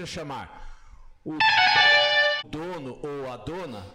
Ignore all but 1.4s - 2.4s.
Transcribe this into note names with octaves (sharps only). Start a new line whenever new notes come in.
A5
G#5
F#5
G#5
D5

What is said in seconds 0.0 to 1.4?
chamar o